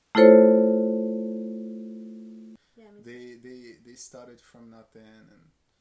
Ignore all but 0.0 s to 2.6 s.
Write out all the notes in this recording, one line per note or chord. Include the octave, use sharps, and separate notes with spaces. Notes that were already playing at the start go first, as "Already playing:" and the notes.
A3 E4 F4 A4 C5 C#5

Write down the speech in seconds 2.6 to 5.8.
Yeah, they they they started from nothing and